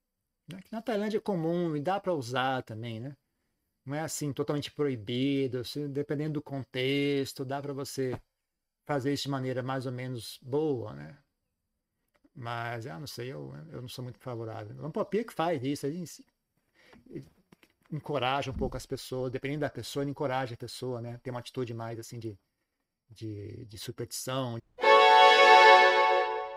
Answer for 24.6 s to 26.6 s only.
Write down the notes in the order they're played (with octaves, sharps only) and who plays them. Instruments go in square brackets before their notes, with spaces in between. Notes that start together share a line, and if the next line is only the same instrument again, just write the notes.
[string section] F#4 A4 B4 C#5 F#5